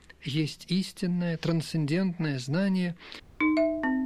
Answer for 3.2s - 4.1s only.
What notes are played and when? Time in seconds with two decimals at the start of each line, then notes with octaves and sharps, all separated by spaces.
3.41 D#4
3.57 E5
3.83 C4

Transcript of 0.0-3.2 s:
есть истинное трансцендентное знание,